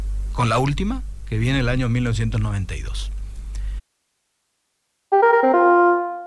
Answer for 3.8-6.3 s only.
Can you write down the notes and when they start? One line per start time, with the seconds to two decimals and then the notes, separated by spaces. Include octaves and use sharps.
5.12 G4
5.22 A#4
5.33 A#4
5.43 C4
5.54 F4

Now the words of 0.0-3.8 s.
Con la última, que viene el año 1992.